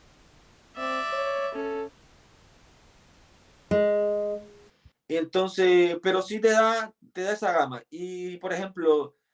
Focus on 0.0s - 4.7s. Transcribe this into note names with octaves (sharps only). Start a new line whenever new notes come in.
C4 D5 E5
C#5
C#4 A4
G#3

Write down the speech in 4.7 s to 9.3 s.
Entonces, pero sí te da, te da esa gama. Y, por ejemplo,